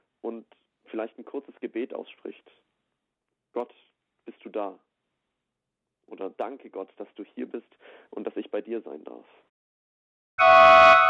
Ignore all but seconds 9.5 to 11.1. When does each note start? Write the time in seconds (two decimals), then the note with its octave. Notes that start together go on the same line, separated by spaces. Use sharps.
10.39 E5 F#5 C#6 D#6